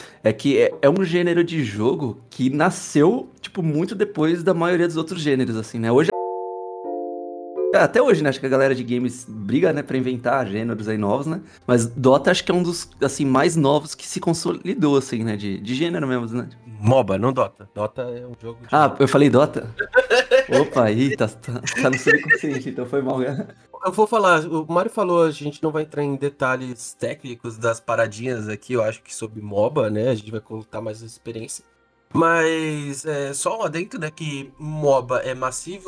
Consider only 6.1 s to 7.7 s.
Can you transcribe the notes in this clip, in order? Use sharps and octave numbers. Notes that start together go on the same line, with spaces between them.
F#4 A#4 C#5 F5 A5
D4 F4 A4 C5 F5
F#4 A4 C5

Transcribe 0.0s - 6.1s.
é que é, é um gênero de jogo que nasceu, tipo, muito depois da maioria dos outros gêneros, assim, né? Hoje,